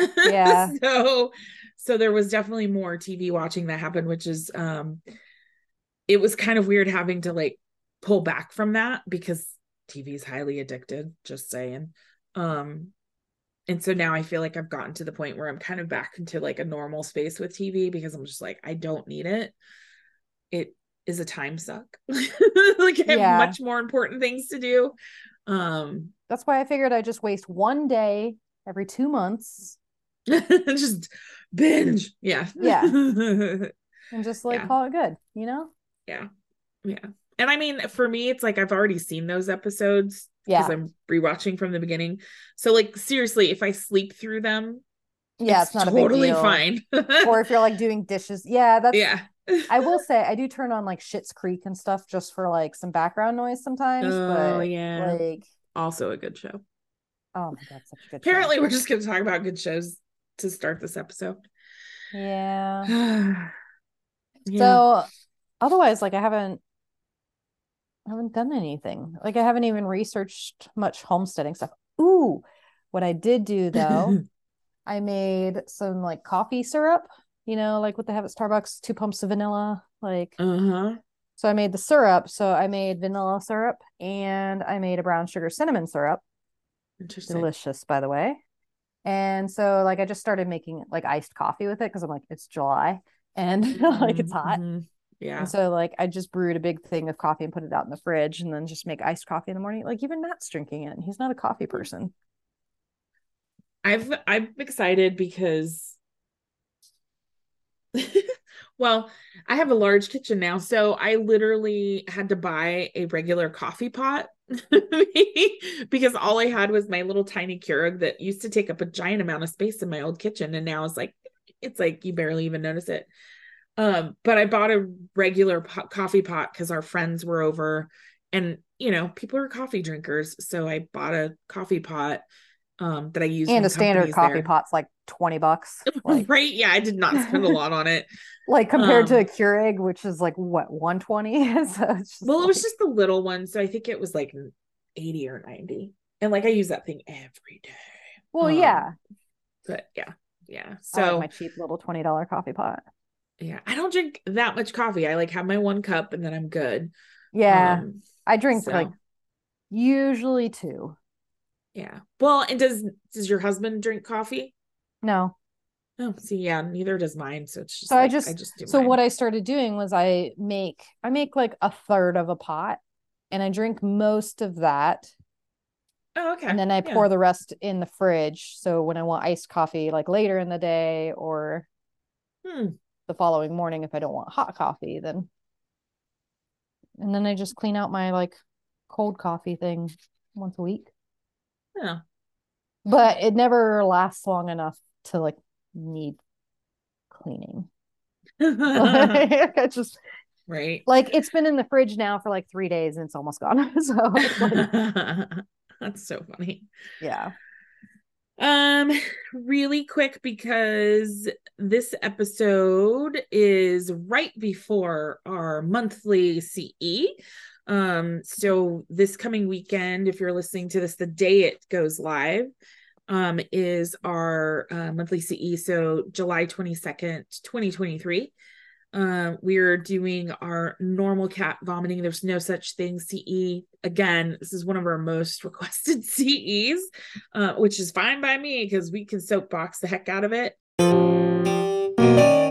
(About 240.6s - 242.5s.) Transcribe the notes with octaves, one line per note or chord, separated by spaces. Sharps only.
F3 A4 B4
A1
G3
B1 E2 B2 A#3
D#3 C#4 D5